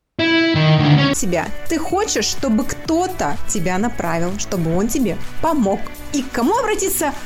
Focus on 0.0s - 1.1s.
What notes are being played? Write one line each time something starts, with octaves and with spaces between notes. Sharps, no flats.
E4
D#3
C#2 D3
C#4